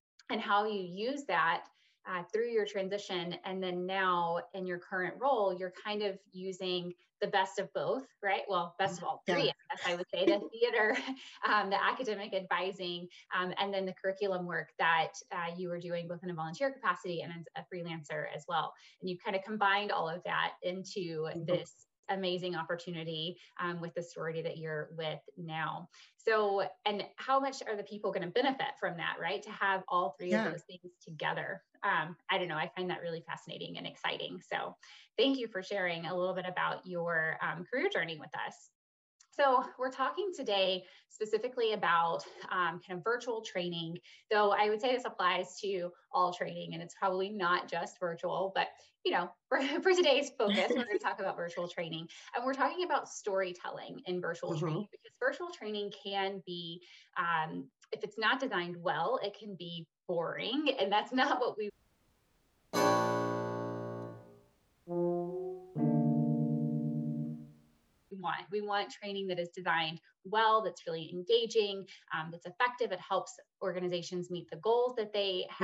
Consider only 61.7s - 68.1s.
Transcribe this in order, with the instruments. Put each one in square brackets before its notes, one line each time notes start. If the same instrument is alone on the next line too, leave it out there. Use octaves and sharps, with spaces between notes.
[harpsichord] A#1 D4 B4 C#5 G5 A5
[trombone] F3
F#4
[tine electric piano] D3 D#3 A#3 D4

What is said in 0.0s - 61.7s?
and how you use that uh, through your transition. And then now in your current role, you're kind of using the best of both, right? Well, best of all three, yeah. I guess I would say the theater, um, the academic advising, um, and then the curriculum work that uh, you were doing both in a volunteer capacity and as a freelancer as well. And you kind of combined all of that into mm-hmm. this amazing opportunity um, with the sorority that you're with now. So, and how much are the people going to benefit from that, right? To have all three yeah. of those things together. Um, I don't know. I find that really fascinating and exciting. So, thank you for sharing a little bit about your um, career journey with us. So, we're talking today specifically about um, kind of virtual training, though I would say this applies to all training and it's probably not just virtual, but you know, for, for today's focus, we're going to talk about virtual training. And we're talking about storytelling in virtual mm-hmm. training because virtual training can be, um, if it's not designed well, it can be boring and that's not what we